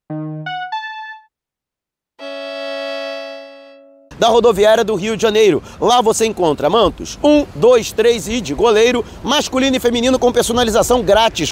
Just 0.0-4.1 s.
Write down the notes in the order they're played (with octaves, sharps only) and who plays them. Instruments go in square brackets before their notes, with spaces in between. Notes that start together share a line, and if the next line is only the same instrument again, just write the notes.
[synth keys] D#3
F#5
A5
[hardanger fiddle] C#4 E5